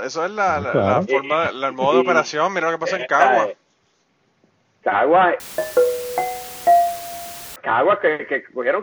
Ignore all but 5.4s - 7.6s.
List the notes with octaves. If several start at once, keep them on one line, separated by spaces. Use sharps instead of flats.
D#5
B4
F#5
F5